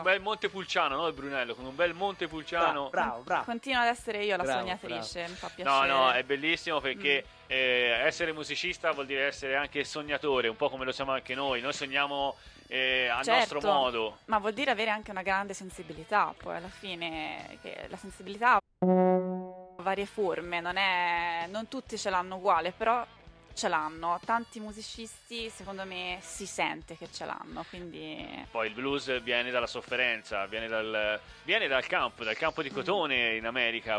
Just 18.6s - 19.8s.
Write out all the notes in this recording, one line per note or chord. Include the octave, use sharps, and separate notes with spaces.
F#3